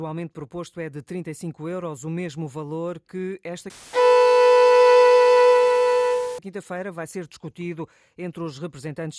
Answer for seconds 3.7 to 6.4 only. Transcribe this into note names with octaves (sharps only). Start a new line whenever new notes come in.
A4 B4